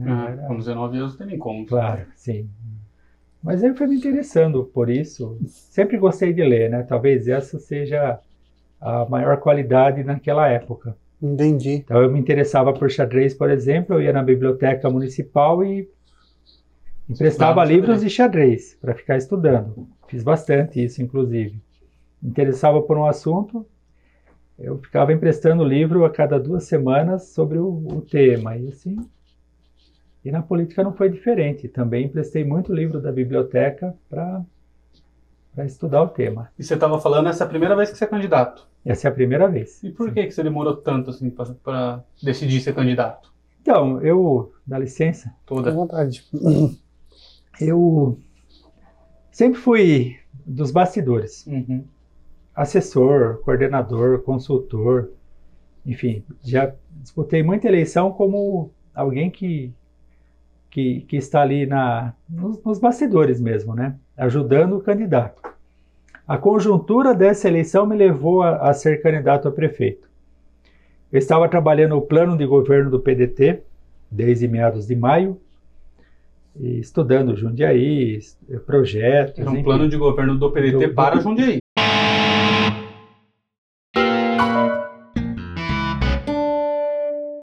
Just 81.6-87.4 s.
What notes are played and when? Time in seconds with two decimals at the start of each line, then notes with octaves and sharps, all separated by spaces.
81.77 G#2 A3
83.96 A#3 F4 G4 B4 G5 E6 F6
84.39 B5 C#6 F#6
84.55 D5 D#5
85.16 A#1 A#3
85.37 F2
85.57 E3
85.69 C#2 C#3
86.01 B1 B3 C#4
86.27 D4